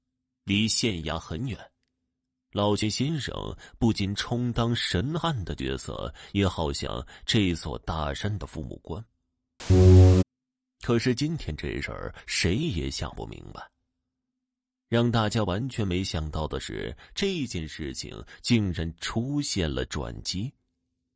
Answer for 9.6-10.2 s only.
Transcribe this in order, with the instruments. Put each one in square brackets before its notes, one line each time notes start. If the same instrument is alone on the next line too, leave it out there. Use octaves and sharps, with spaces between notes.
[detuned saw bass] F#2